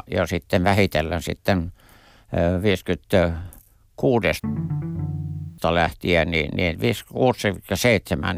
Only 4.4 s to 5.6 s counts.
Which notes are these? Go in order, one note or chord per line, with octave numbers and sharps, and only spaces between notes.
F#2 D3 A3
E3
D3
E3
F#2 D3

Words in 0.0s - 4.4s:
ja sitten vähitellen sitten ö, 56